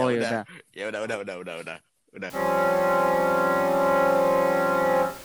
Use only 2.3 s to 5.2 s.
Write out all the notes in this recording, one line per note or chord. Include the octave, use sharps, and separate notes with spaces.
F3 G3 C4 C#4